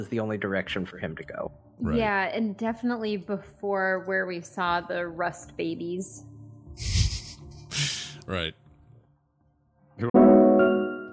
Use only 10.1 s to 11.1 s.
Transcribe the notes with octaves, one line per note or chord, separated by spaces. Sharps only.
G#3 B3 D#4 F#4 C#5 E5
F6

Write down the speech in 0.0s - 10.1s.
is the only direction for him to go. Right. Yeah, and definitely before where we saw the rust babies. Right. Who